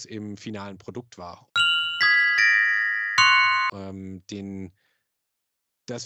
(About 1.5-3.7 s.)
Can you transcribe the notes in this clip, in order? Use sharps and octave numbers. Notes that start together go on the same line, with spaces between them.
F6 F7 F#7
D#6 G#6 B6
A6 A#6 D7
C6 C#6 D#6 F#6 C#7 F7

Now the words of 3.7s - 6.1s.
Ähm, den, das